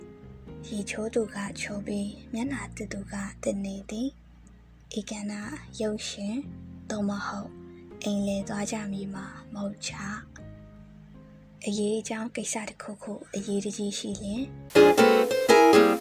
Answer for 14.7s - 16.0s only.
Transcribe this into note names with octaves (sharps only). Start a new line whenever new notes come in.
F2 G#2 F3 D4 G#4 G#5
G#3 A#3 C4 F#4 A4 B4
C5
E4 G#4 A#4 G#5
G3 A#3 C4 G#4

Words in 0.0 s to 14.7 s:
ရေချိုးသူကချိုးပြီးမျက်နှာတစ်သူကတစ်နေသည်ဧကနာရုပ်ရှင်သို့မဟုတ်အိမ်လေသွားကြမည်မှာမဟုတ်ချအရေးအကြောင်းကိစ္စတစ်ခုခုအရေးတကြီးရှိရင်